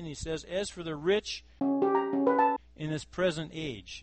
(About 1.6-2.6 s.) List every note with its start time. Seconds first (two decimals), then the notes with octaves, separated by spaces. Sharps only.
1.61 C#4
1.82 G4
1.95 A#5
2.13 C#4
2.27 B4
2.39 A5